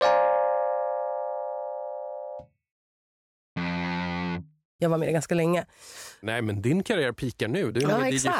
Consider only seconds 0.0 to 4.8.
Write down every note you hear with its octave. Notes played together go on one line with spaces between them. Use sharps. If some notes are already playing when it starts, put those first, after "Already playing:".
C5 D5 F5 G#5 A#5
F2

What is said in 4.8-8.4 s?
jag var med ganska länge. Nej, men din karriär pikar nu. Du är Ja, med i DJ exakt.